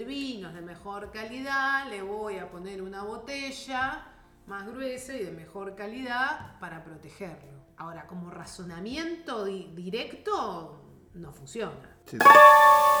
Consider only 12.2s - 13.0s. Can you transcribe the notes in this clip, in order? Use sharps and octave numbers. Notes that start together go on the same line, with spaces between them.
C#5 D5 G#5 A5